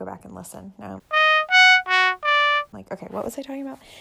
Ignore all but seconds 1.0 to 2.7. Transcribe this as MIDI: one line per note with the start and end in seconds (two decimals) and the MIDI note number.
1.12 1.41 75
1.51 1.77 78
1.88 2.10 66
2.24 2.59 74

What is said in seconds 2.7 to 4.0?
like, okay, what was I talking about?